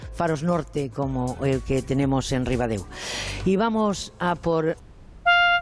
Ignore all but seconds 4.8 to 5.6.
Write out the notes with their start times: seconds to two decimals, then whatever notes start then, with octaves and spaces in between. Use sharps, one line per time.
5.26 F5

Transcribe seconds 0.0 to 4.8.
faros norte como el que tenemos en Ribadeu y vamos a por